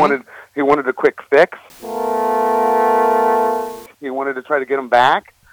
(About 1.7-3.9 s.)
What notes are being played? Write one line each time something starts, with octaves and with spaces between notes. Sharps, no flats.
A3 B3 F4 A#4